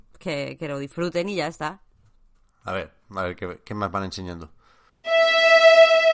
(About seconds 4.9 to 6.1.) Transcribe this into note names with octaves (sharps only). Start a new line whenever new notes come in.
E5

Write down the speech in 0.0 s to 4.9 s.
Que, que lo disfruten y ya está. A ver, a ver, ¿qué, qué más van enseñando?